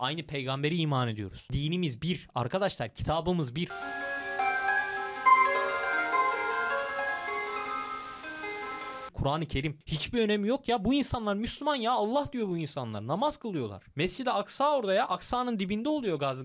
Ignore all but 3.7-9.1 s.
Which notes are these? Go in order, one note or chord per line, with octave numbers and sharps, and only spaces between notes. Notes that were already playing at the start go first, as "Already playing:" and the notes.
Already playing: G4 F5
C#4
C#4
G4
C4 G5
G4
G#5
G4
C4
C4
C6
G4
C#5
A#3 D#5
A#3 F5
G5
D#4
F5
G#4 C5
A#3 A#4
A#3 C5
C4 C#5
C4
G#5
F4
G#4 C#6
C4
D#6
C4
C4
C4
D#4
G#4
C4
C4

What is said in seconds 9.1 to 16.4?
Kur'an-ı Kerim. Hiçbir önemi yok ya. Bu insanlar Müslüman ya. Allah diyor bu insanlar. Namaz kılıyorlar. Mescid-i Aksa orada ya. Aksa'nın dibinde oluyor Gazze.